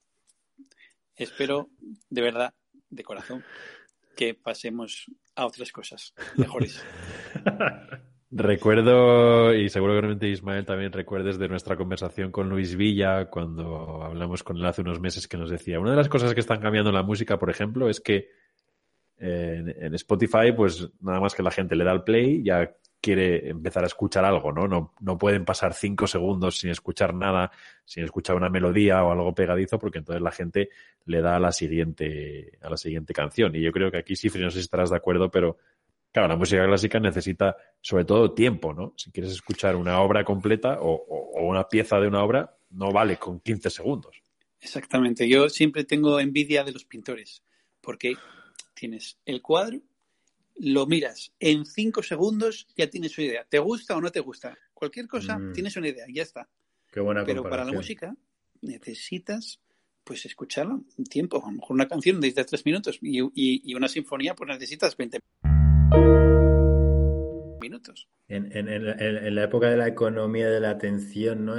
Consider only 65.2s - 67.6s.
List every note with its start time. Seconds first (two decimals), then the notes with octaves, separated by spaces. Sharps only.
65.44 D2
65.92 E4 A#4 D#5